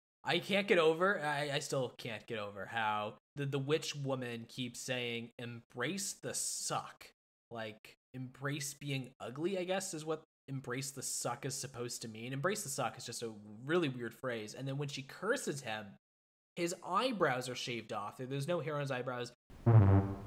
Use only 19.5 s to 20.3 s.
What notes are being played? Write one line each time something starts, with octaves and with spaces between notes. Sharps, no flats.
A#2
A2
G2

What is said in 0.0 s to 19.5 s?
I can't get over. I, I still can't get over how the the witch woman keeps saying embrace the suck, like embrace being ugly. I guess is what embrace the suck is supposed to mean. Embrace the suck is just a really weird phrase. And then when she curses him, his eyebrows are shaved off. There's no hair on his eyebrows.